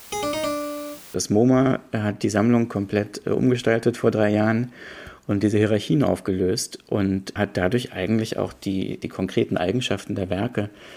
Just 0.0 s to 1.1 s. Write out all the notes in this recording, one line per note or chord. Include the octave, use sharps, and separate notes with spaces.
G#4
D4
D#4
D4